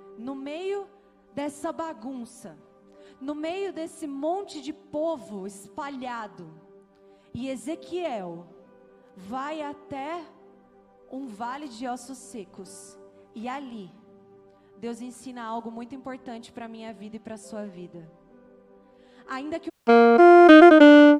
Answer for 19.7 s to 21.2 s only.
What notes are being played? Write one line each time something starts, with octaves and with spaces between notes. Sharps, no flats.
A#3
F4
D#4
F4
D#4
D4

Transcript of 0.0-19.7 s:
no meio dessa bagunça, no meio desse monte de povo espalhado. E Ezequiel vai até um vale de ossos secos, e ali Deus ensina algo muito importante para a minha vida e para a sua vida. Ainda que